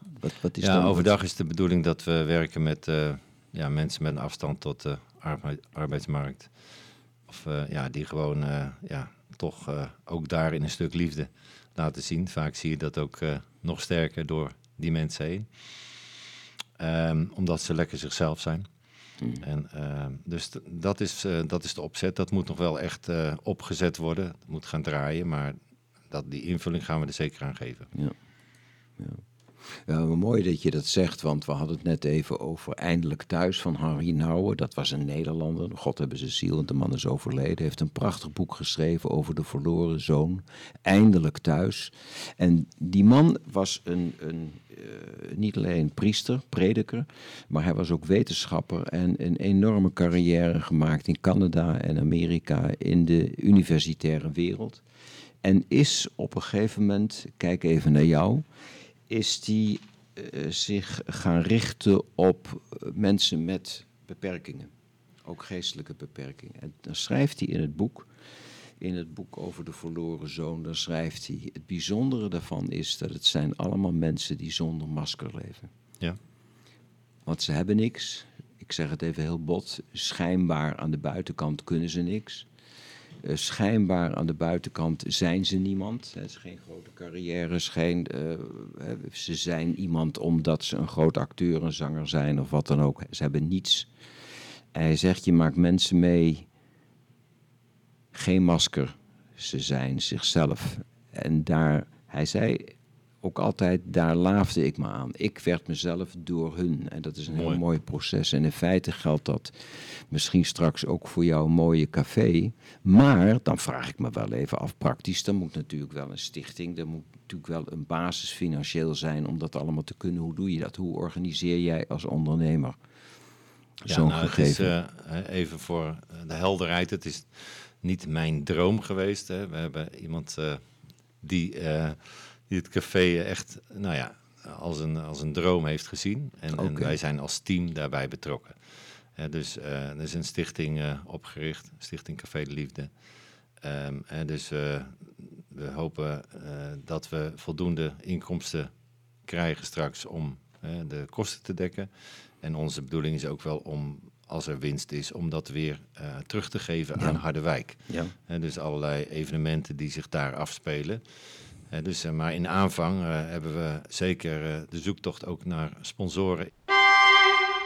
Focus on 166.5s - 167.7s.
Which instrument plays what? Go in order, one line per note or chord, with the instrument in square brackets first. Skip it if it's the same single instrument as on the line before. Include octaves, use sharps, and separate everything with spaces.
[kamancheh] G4 C6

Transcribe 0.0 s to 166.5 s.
wat, wat is ja, dan? overdag is de bedoeling dat we werken met eh, ja, mensen met een afstand tot de arbeid- arbeidsmarkt. Of eh, ja, die gewoon eh, ja, toch ook daarin een stuk liefde laten zien. Vaak zie je dat ook nog sterker door die mensen heen. Ehm, omdat ze lekker zichzelf zijn. En, ehm, dus dat is, eh, dat is de opzet. Dat moet nog wel echt eh, opgezet worden. Het moet gaan draaien, maar dat, die invulling gaan we er zeker aan geven. Ja, maar mooi dat je dat zegt, want we hadden het net even over Eindelijk Thuis van Harry Nouwen. Dat was een Nederlander, God hebben ze ziel, want de man is overleden. Hij heeft een prachtig boek geschreven over de verloren zoon, Eindelijk Thuis. En die man was een, een, eh, niet alleen priester, prediker, maar hij was ook wetenschapper en een enorme carrière gemaakt in Canada en Amerika in de universitaire wereld. En is op een gegeven moment, kijk even naar jou, is die eh, zich gaan richten op eh, mensen met beperkingen. Ook geestelijke beperkingen. En dan schrijft hij in het boek, in het boek over de verloren zoon, dan schrijft hij, het bijzondere daarvan is dat het zijn allemaal mensen die zonder masker leven. Ja. Want ze hebben niks. Ik zeg het even heel bot. Schijnbaar aan de buitenkant kunnen ze niks. Eh, schijnbaar aan de buitenkant zijn ze niemand. Het is geen grote carrière. Geen, eh, ze zijn iemand omdat ze een groot acteur, een zanger zijn of wat dan ook. Ze hebben niets. Hij zegt, je maakt mensen mee. Geen masker. Ze zijn zichzelf. En daar, hij zei ook altijd, daar laafde ik me aan. Ik werd mezelf door hun. En dat is een heel Mooi. proces. En in feite geldt dat misschien straks ook voor jouw mooie café. Maar dan vraag ik me wel even af, praktisch, dan moet natuurlijk wel een stichting, er moet natuurlijk wel een basis financieel zijn om dat allemaal te kunnen. Hoe doe je dat? Hoe organiseer jij als ondernemer Ja, zo'n nou, gegeven? Het is, eh, even voor de helderheid, het is niet mijn droom geweest. Hè. We hebben iemand eh, die, eh, die het café echt, nou ja, als een, als een droom heeft gezien. En, en wij zijn als team daarbij betrokken. Hè, dus eh, er is een stichting eh, opgericht, Stichting Café de Liefde. Ehm, en dus eh, we hopen dat we voldoende inkomsten krijgen straks om de kosten te dekken. En onze bedoeling is ook wel om, als er winst is, om dat weer terug te geven aan Harderwijk. Ja. Dus allerlei evenementen die zich daar afspelen. Dus, eh, maar in aanvang eh, hebben we zeker eh, de zoektocht ook naar sponsoren